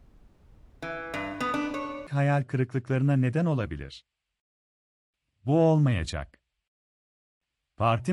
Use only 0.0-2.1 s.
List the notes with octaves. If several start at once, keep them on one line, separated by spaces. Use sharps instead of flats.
E3
G2
B3
D4
C#5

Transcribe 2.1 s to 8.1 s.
hayal kırıklıklarına neden olabilir. Bu olmayacak. Parti